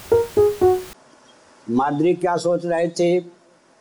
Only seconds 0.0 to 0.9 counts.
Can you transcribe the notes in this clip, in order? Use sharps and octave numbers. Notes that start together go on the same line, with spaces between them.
A#4
G#4
F#4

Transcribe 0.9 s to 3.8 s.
माद्री क्या सोच रही थी?